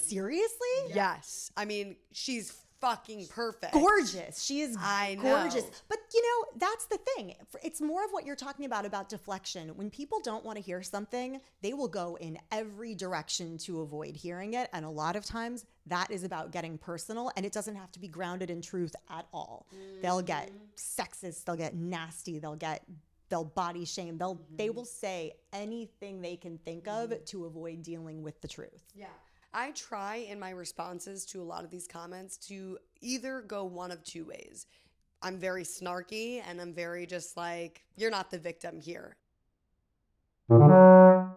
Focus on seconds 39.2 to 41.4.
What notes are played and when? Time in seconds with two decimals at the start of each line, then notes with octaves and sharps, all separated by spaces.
40.50 A#2
40.59 D3
40.68 F#3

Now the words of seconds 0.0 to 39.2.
Seriously? yes. I mean she's fucking perfect gorgeous. She is I know. gorgeous. But you know, that's the thing. It's more of what you're talking about about deflection. When people don't want to hear something, they will go in every direction to avoid hearing it, and a lot of times that is about getting personal and it doesn't have to be grounded in truth at all. They'll get mm-hmm. sexist, they'll get nasty, they'll get they'll body shame. They'll they mm-hmm. will say anything they can think of mm-hmm. to avoid dealing with the truth. Yeah. I try in my responses to a lot of these comments to either go one of two ways. I'm very snarky and I'm very just like, you're not the victim here.